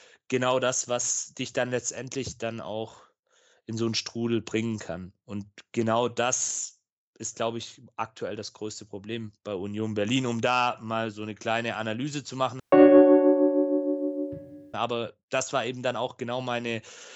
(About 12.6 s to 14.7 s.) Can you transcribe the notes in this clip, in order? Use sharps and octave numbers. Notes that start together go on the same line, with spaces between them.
D4 F#4 C#5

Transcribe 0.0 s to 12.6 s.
genau das, was dich dann letztendlich dann auch in so einen Strudel bringen kann. Und genau das ist, glaube ich, aktuell das größte Problem bei Union Berlin, um da mal so eine kleine Analyse zu machen.